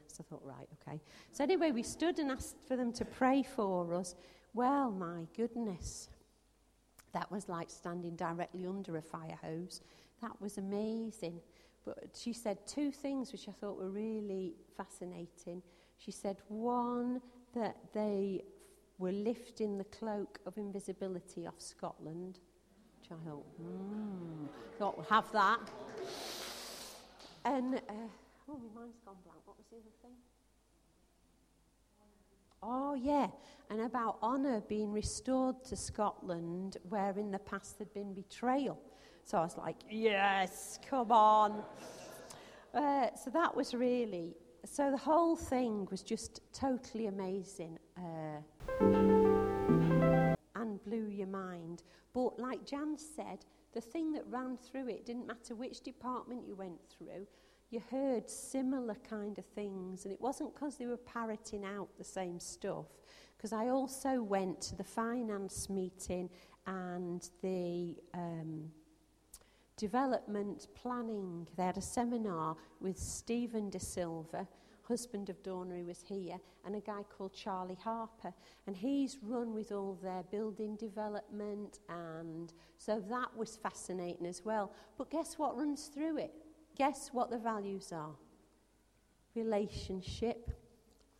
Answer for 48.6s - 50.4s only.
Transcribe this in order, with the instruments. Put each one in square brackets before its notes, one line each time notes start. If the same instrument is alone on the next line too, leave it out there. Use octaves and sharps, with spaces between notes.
[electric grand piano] C5
[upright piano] G2 G3 E4 G4 [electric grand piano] A4
[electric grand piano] A4
A4
G4
[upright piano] E3 C4 E4 [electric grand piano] G4
[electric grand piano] C5
E5
G5